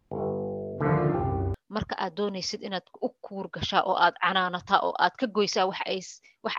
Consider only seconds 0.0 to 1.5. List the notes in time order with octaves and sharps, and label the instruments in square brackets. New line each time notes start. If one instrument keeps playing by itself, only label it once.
[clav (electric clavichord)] G1
[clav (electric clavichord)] D2 D3 [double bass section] D#3 F3
[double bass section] C2 F#2 [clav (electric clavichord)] G4